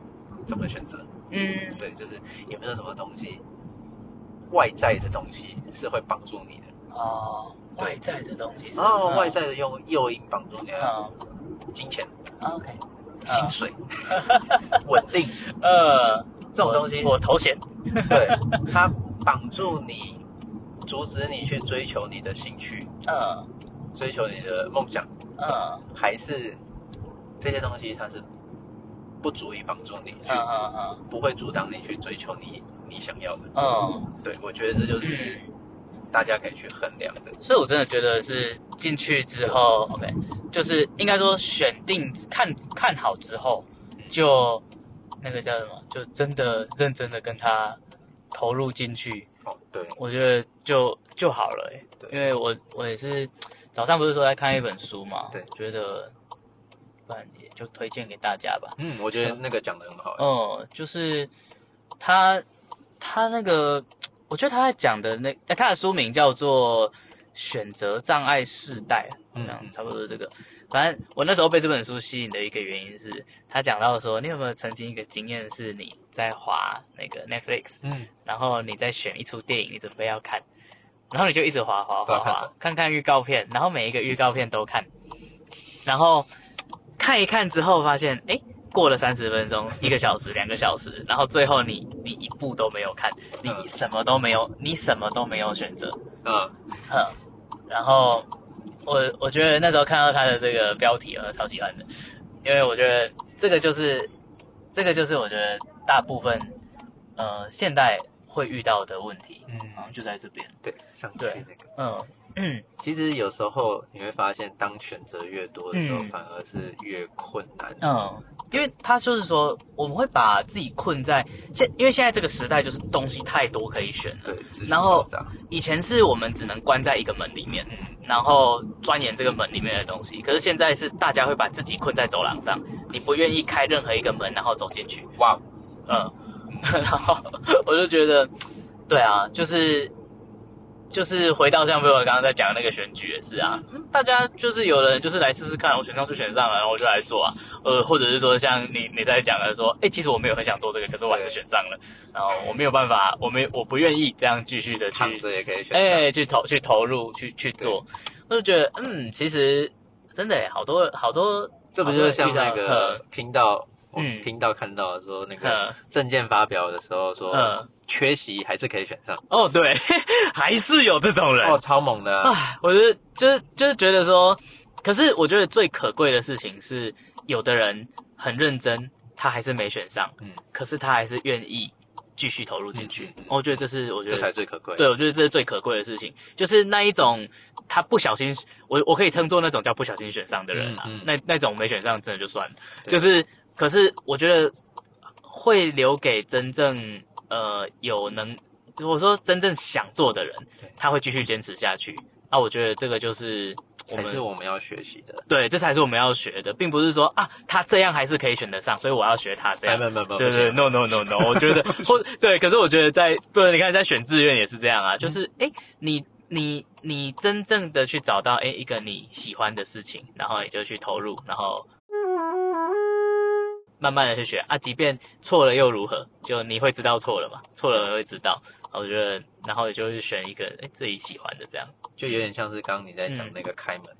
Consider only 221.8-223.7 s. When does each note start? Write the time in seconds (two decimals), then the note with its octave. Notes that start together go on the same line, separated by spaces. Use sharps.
221.92 G#4
222.05 F#4
222.18 E4
222.32 F#4
222.53 E4
222.68 F#4
222.73 G#4